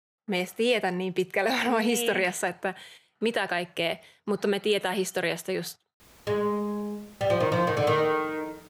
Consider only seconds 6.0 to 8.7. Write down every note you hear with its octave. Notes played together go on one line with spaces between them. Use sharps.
G#3
G3
F3
D#3
F3
D#3
D3
D#3